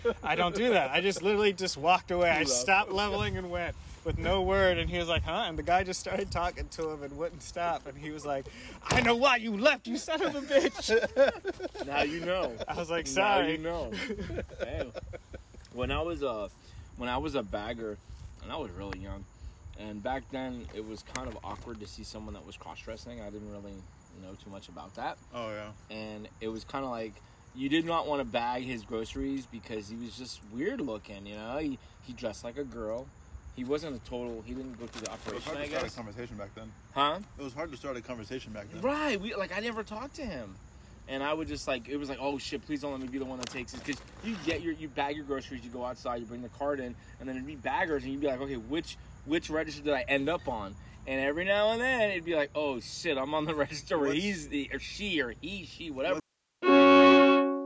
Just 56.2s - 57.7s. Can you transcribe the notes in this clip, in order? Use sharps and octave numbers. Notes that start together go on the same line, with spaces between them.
C#4 F#4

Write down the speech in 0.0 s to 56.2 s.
I don't do that. I just literally just walked away. I stopped leveling and went with no word. And he was like, huh? And the guy just started talking to him and wouldn't stop. And he was like, I know why you left, you son of a bitch. Now you know. I was like, Now sorry. you know. Hey. When I was a when I was a bagger, and I was really young, and back then it was kind of awkward to see someone that was cross dressing. I didn't really know too much about that, Oh yeah. and it was kind of like you did not want to bag his groceries because he was just weird looking. You know, he he dressed like a girl. He wasn't a total. He didn't go through the operation. It was hard I to start a conversation back then. huh? It was hard to start a conversation back then. Right. We like I never talked to him. And I would just like it was like, oh shit, please don't let me be the one that takes it because you get your you bag your groceries, you go outside, you bring the cart in, and then it'd be baggers, and you'd be like, okay, which which register did I end up on? And every now and then it'd be like, oh shit, I'm on the register where he's the or she or he, she, whatever.